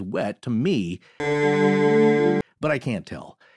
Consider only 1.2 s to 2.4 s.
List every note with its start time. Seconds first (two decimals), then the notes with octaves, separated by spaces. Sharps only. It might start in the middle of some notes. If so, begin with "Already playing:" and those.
Already playing: D3
1.42 G3 G4
1.83 A3 A4
2.18 F4
2.23 G3 G4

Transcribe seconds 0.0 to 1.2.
wet to me,